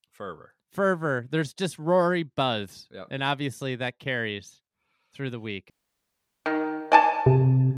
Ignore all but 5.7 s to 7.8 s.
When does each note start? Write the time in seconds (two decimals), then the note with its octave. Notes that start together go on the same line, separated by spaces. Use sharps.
6.46 D#3
6.92 D5 G#5 A5
7.26 C3